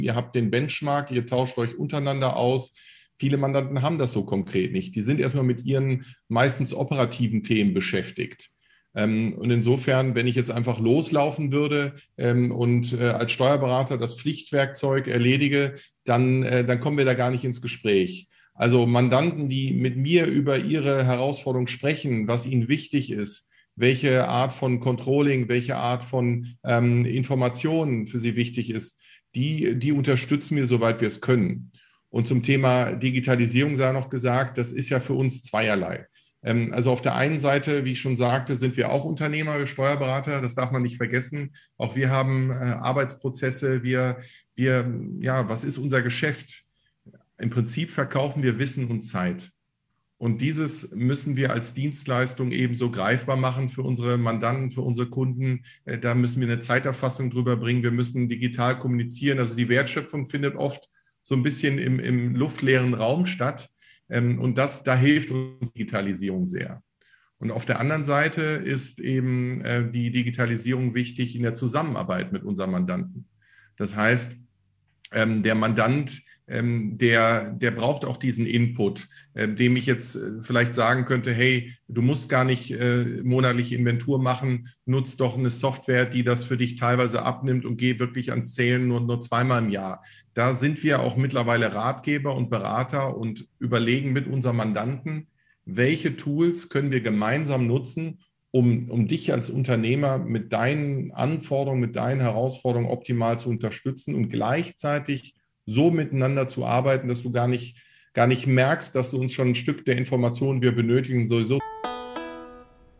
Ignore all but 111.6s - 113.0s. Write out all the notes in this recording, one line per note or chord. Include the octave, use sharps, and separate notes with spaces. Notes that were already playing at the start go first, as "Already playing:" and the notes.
Already playing: A4
B3
E4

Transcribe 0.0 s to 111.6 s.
Ihr habt den Benchmark, ihr tauscht euch untereinander aus Viele Mandanten haben das so konkret nicht. Die sind erstmal mit ihren meistens operativen Themen beschäftigt. Ähm, und insofern, wenn ich jetzt einfach loslaufen würde ähm, und äh, als Steuerberater das Pflichtwerkzeug erledige, dann, äh, dann kommen wir da gar nicht ins Gespräch. Also Mandanten, die mit mir über ihre Herausforderung sprechen, was ihnen wichtig ist, welche Art von Controlling, welche Art von ähm, Informationen für sie wichtig ist, die, die unterstützen wir, soweit wir es können. Und zum Thema Digitalisierung sei noch gesagt, das ist ja für uns zweierlei. Ähm, also auf der einen Seite, wie ich schon sagte, sind wir auch Unternehmer, Steuerberater, das darf man nicht vergessen. Auch wir haben äh, Arbeitsprozesse, wir, wir, ja, was ist unser Geschäft? Im Prinzip verkaufen wir Wissen und Zeit. Und dieses müssen wir als Dienstleistung ebenso greifbar machen für unsere Mandanten, für unsere Kunden. Äh, da müssen wir eine Zeiterfassung drüber bringen. Wir müssen digital kommunizieren. Also die Wertschöpfung findet oft so ein bisschen im, im luftleeren Raum statt. Ähm, und das, da hilft uns Digitalisierung sehr. Und auf der anderen Seite ist eben äh, die Digitalisierung wichtig in der Zusammenarbeit mit unserem Mandanten. Das heißt, ähm, der Mandant ähm, der, der braucht auch diesen Input, äh, dem ich jetzt äh, vielleicht sagen könnte, hey, du musst gar nicht äh, monatliche Inventur machen, nutz doch eine Software, die das für dich teilweise abnimmt und geh wirklich ans Zählen nur, nur zweimal im Jahr. Da sind wir auch mittlerweile Ratgeber und Berater und überlegen mit unseren Mandanten, welche Tools können wir gemeinsam nutzen, um, um dich als Unternehmer mit deinen Anforderungen, mit deinen Herausforderungen optimal zu unterstützen und gleichzeitig so miteinander zu arbeiten, dass du gar nicht, gar nicht merkst, dass du uns schon ein Stück der Informationen, die wir benötigen, sowieso